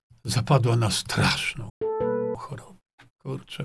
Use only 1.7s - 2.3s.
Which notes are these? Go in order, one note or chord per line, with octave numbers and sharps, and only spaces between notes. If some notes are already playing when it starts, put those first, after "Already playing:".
A4
B2 G3 A#3 B4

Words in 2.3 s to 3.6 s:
chorobę. Kurczę,